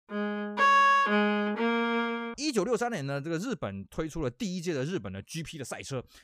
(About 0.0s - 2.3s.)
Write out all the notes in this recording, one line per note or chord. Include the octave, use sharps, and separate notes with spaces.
G#3
C#5
G#3
A#3